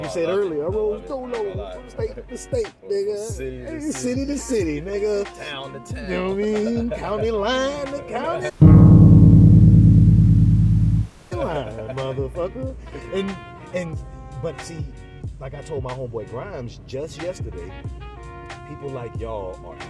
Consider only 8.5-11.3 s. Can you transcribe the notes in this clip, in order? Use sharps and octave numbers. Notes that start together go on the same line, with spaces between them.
A1 F#2 D#3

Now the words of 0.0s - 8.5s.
you said love it. earlier, I rose dolo from state to state, nigga. City to city. city to city, nigga. Town to town. You know what I mean? county line to county